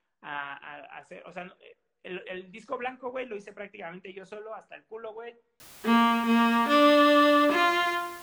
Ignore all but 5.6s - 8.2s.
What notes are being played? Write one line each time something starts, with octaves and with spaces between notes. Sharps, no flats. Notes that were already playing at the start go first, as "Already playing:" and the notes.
A#3
A#3
D4
F4